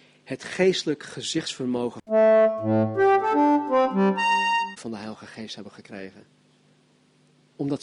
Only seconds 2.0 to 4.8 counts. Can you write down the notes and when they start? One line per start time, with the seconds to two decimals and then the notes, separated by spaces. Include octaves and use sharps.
2.09 A3
2.60 A2
2.97 G4
3.22 A4
3.34 D4
3.70 C4
3.93 G3
4.18 A#5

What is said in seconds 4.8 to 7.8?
van de Heilige Geest hebben gekregen. Omdat